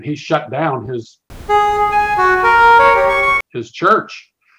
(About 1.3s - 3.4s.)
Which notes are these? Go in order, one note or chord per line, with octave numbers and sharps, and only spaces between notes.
G#4
G#5
F#4
A#4
C#5
G4
C#6
C#6